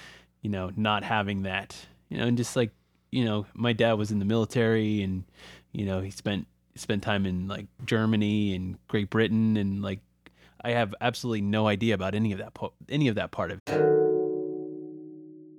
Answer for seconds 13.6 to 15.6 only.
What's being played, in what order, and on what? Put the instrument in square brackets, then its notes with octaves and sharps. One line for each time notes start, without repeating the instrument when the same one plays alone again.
[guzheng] D3 D#3 F#3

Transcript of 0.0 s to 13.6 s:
you know not having that you know and just like you know my dad was in the military and you know he spent spent time in like Germany and Great Britain and like I have absolutely no idea about any of that po- any of that part of